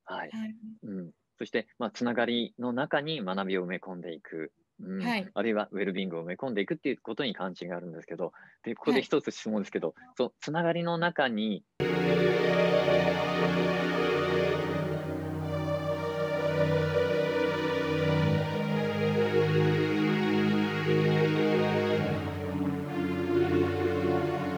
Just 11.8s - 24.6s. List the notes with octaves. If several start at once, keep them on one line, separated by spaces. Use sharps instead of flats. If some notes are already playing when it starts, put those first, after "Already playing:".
Already playing: F2 D3 F#4 G#4 A#4
D5
D#5
D#5
F#2 D#3
D5
A#4
B4
G#2 D#3 A#4
G#4
F#4
D#4
F#2 D3
F4
F#4
F4
F4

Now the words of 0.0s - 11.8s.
はい。はい、うん、そして、まあ、つながりの中に学びを埋め込んでいく。うん、はい、あるいはウェルビングを埋め込んでいくっていうことに関心があるんですけど、でここで一つ質問ですけど、はい、そうつながりの中に、